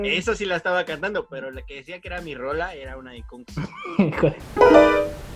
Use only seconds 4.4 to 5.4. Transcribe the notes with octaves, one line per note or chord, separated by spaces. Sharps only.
D#4 G#4 A#4 B4 D5